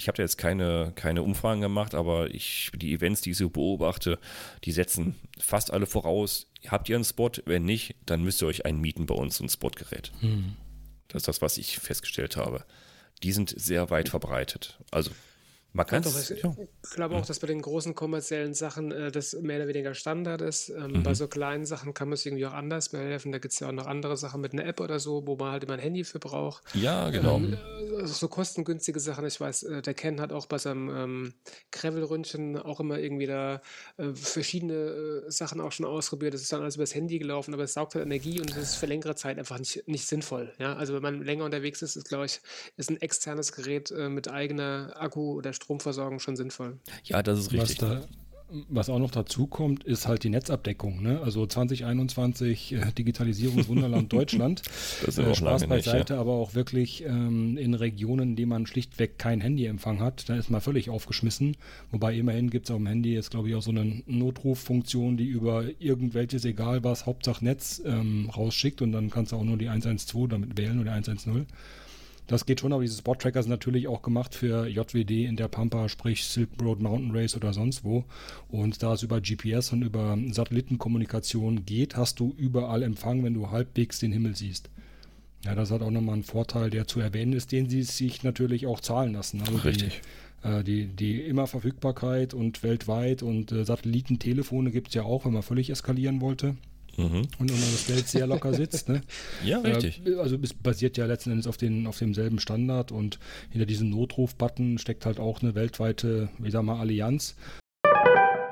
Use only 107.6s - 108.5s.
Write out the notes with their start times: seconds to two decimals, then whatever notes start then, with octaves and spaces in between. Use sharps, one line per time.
107.85 D5
107.95 G#5
108.06 B4
108.16 G5